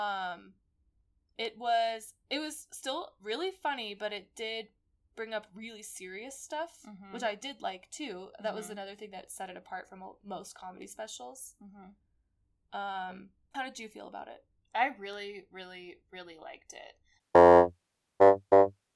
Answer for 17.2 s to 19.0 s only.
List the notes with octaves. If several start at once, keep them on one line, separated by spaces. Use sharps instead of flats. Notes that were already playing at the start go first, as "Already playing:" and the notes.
F2
G2
G2